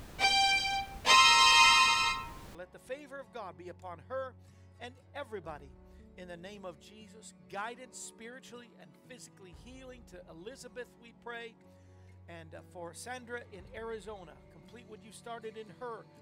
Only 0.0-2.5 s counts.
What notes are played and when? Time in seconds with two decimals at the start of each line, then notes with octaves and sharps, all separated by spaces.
0.20 G5
1.07 A#5 C6 D#6 E6